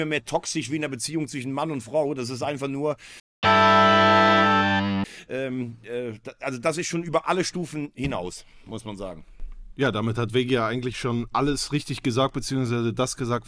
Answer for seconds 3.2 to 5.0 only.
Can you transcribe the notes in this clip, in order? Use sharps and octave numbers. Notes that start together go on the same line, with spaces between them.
G2 E4 A4 G5 A5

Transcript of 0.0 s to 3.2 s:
mehr mehr toxisch wie in einer Beziehung zwischen Mann und Frau, das ist einfach nur,